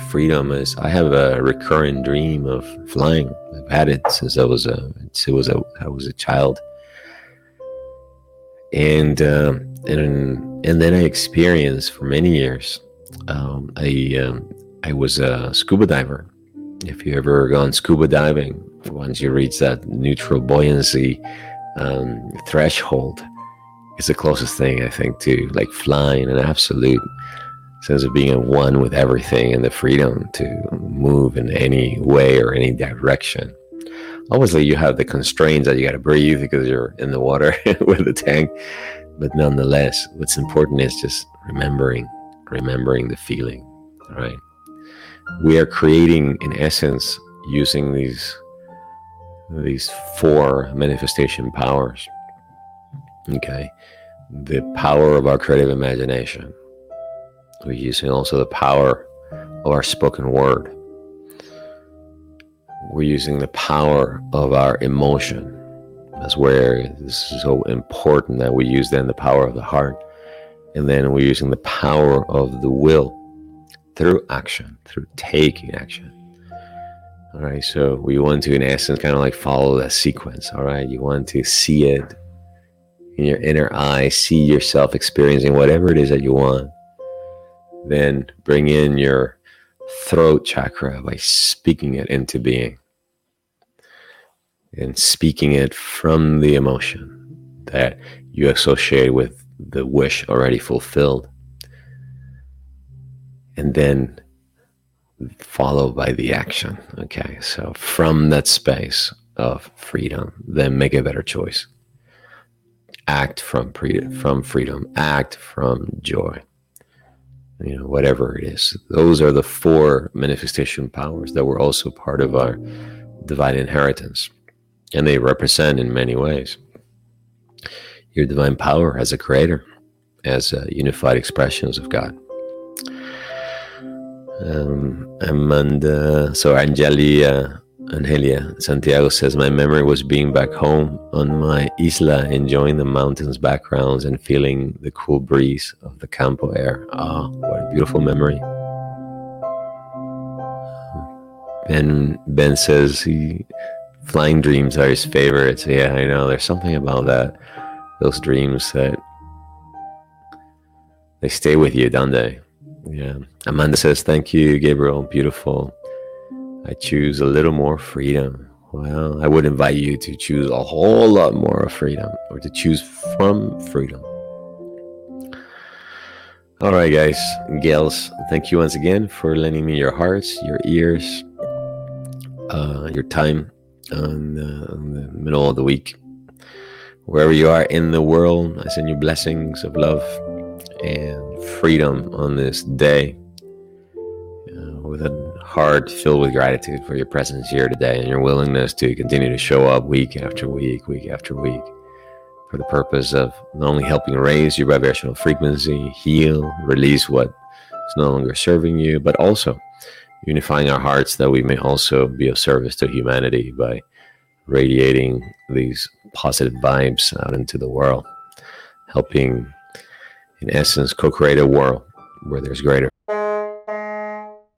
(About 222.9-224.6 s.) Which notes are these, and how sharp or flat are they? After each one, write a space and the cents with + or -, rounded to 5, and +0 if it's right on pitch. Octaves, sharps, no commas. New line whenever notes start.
G#3 +15
G#3 +30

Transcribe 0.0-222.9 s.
freedom is I have a recurring dream of flying. I've had it since I was a since I was a I was a child. and uh, and and then I experienced for many years. Um, I um, I was a scuba diver. If you ever gone scuba diving, once you reach that neutral buoyancy um, threshold, it's the closest thing I think to like flying an absolute sense of being at one with everything and the freedom to move in any way or any direction. Obviously, you have the constraints that you got to breathe because you're in the water with the tank, but nonetheless, what's important is just remembering, remembering the feeling. Right? We are creating, in essence, using these these four manifestation powers. Okay, the power of our creative imagination. We're using also the power of our spoken word. We're using the power of our emotion. That's where this is so important that we use then the power of the heart. And then we're using the power of the will through action, through taking action. All right. So we want to, in essence, kind of like follow that sequence. All right. You want to see it in your inner eye, see yourself experiencing whatever it is that you want. Then bring in your throat chakra by speaking it into being and speaking it from the emotion that you associate with the wish already fulfilled. And then followed by the action. Okay, so from that space of freedom, then make a better choice. Act from pre- from freedom. Act from joy. You know, whatever it is. Those are the four manifestation powers that were also part of our divine inheritance, and they represent in many ways your divine power as a creator, as unified expressions of God. Um, Amanda, so Angelia, Angelia Santiago says, My memory was being back home on my isla, enjoying the mountains backgrounds and feeling the cool breeze of the campo air. Ah, oh, what a beautiful memory. Ben Ben says he flying dreams are his favorites. Yeah, I know. There's something about that. Those dreams that they stay with you, don't they? Yeah. Amanda says, Thank you, Gabriel. Beautiful. I choose a little more freedom. Well, I would invite you to choose a whole lot more of freedom or to choose from freedom. All right, guys, gals, thank you once again for lending me your hearts, your ears, uh, your time on, uh, on the middle of the week. Wherever you are in the world, I send you blessings of love and freedom on this day uh, with a heart filled with gratitude for your presence here today and your willingness to continue to show up week after week, week after week for the purpose of not only helping raise your vibrational frequency, heal, release what is no longer serving you, but also unifying our hearts that we may also be of service to humanity by radiating these positive vibes out into the world, helping in essence, co create a world where there's greater